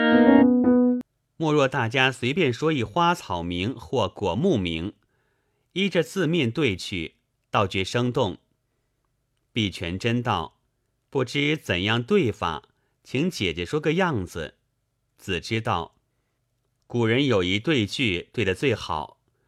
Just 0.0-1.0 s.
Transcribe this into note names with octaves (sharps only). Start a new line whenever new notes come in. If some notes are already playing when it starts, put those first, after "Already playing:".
Already playing: A#3 D#4 A#4
B3
C#4
B3
B3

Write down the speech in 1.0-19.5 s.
莫若大家随便说一花草名或果木名，依着字面对去，倒觉生动。碧泉真道，不知怎样对法，请姐姐说个样子。子知道，古人有一对句对得最好：